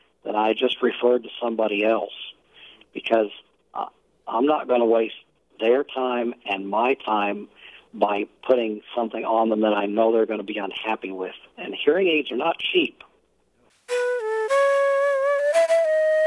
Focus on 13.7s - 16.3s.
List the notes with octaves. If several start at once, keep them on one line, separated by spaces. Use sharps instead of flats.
B4
A4
C#5
D5
E5
E5
D#5